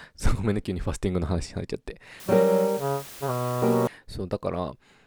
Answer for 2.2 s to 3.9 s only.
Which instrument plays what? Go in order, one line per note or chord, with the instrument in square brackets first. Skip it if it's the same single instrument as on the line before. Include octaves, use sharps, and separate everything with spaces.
[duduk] F#3 [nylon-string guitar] G3 C#4 G4 A#4
[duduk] F#3
C#3
C#3
B2
[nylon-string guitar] F#3 A#3 C#4 G4 A#4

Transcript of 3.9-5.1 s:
そうだから